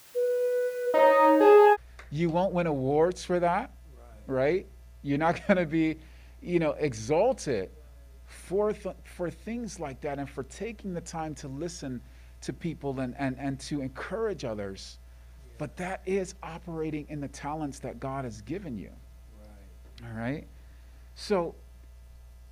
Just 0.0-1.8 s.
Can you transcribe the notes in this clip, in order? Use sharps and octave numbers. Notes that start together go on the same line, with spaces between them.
B4
D#4 C#5
G#4 A5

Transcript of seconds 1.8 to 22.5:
You won't win awards for that. Right? right? You're not going to be you know, exalted for, th- for things like that and for taking the time to listen to people and, and, and to encourage others. But that is operating in the talents that God has given you. Right. All right? So